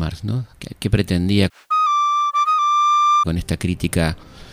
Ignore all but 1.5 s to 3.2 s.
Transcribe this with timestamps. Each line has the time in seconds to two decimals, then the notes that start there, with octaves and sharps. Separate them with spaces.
1.71 D#6
1.87 D6
2.34 D6
2.46 D#6
2.59 D6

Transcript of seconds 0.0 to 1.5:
Marx, ¿no? ¿Qué, qué pretendía